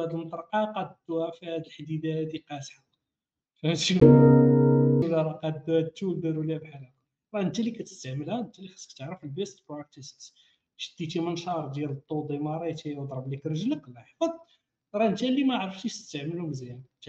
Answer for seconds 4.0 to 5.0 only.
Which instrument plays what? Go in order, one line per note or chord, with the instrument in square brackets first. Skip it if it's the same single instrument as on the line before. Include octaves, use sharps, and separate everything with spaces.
[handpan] C#3 B3 D#4 A#4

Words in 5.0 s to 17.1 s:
ولا راه قادوا هاد ال tool داروا ليها بحال هكا. راه انت اللي كتستعملها انت اللي خصك تعرف ال best practices شديتي منشار ديال ال tôle démarré يتي وضرب لك رجلك الله يحفظ راه انت اللي ما عرفتيش تستعملو مزيان. انت